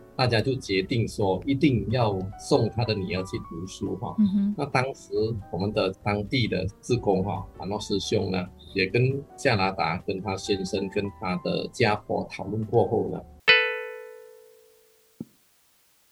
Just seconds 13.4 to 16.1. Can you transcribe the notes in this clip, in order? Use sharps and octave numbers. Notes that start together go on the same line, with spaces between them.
A4 B4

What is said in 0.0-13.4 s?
大家就决定说，一定要送他的女儿去读书哈。嗯哼。那当时我们的当地的志工哈，马诺师兄呢，也跟加拿大、跟他先生、跟他的家婆讨论过后呢，